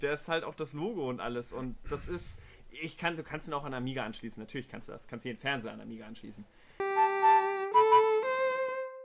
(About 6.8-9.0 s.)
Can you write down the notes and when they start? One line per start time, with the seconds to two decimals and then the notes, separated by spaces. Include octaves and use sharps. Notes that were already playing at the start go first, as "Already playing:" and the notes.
Already playing: G4
6.96 A5
7.23 A5
7.74 A4 B5
7.91 B5
8.26 C5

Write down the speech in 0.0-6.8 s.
Der ist halt auch das Logo und alles. Und das ist, ich kann, du kannst ihn auch an Amiga anschließen. Natürlich kannst du das. Kannst jeden Fernseher an Amiga anschließen.